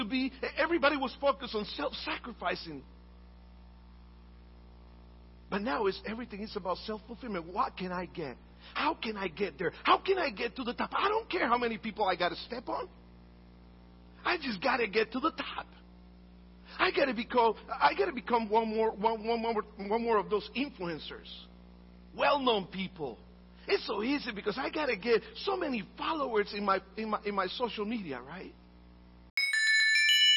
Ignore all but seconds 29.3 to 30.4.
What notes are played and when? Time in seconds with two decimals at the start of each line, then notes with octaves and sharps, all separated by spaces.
29.37 C#7
29.53 A6
29.67 A6
29.80 A6
29.95 D7
30.09 F#7
30.21 F#7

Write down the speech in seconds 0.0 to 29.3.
to be, everybody was focused on self sacrificing. But now it's everything is about self fulfillment. What can I get? How can I get there? How can I get to the top? I don't care how many people I got to step on. I just got to get to the top. I got to become I got to become one more one, one more one more of those influencers. Well-known people. It's so easy because I got to get so many followers in my in my in my social media, right?